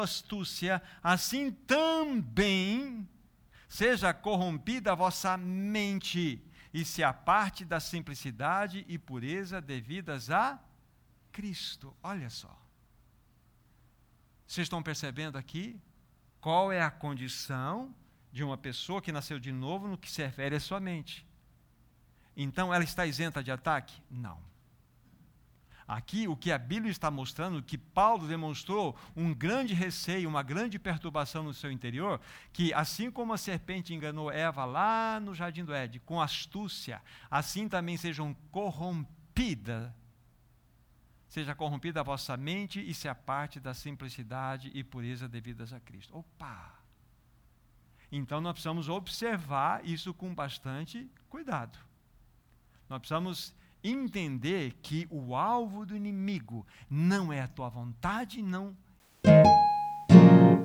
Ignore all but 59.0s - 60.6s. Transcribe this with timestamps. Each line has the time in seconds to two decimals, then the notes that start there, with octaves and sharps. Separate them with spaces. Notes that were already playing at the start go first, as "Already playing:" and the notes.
59.24 D#3 G#3 C5
59.44 G#5
60.09 A#2 C#3 F3 F#3 G#3 A#3